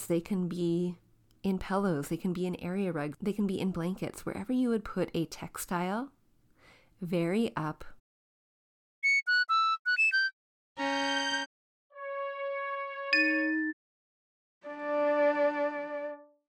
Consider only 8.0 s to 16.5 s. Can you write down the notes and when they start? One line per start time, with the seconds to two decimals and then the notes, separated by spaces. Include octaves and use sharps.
9.03 C#7
9.27 F#6
9.49 E6
9.86 F#6
9.98 E7
10.12 G6
10.78 C#4 A#5 G6
11.93 C#5
13.13 D#4 A6 D#7
14.67 D4 D5